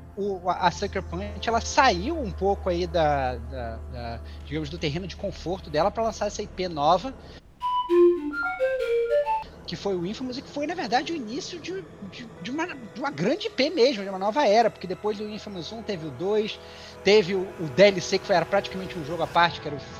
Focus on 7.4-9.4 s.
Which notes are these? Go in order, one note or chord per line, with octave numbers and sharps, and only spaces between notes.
B5
F4
D4
F6
F#5
C5
A#4
D5
A5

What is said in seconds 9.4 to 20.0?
que foi o Infamous e que foi na verdade o início de, de, de, uma, de uma grande IP mesmo, de uma nova era, porque depois do Infamous 1 teve o 2, teve o, o DLC que foi, era praticamente um jogo à parte, que era o